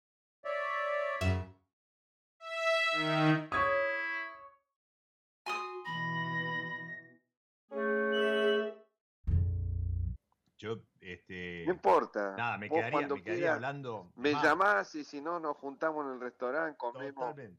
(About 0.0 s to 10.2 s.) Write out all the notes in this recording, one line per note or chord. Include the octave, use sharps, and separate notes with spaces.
C#5 D5 E5
F#2 C#3 E5 E7
E5
D#3
E4 C#5 C#6 D#6 G#6
F#4 G#5 C6 D#6
B2 E3 B5 A#6
A3 C#4 G#4
G#4 A#4 E5 F#7
A#1 F2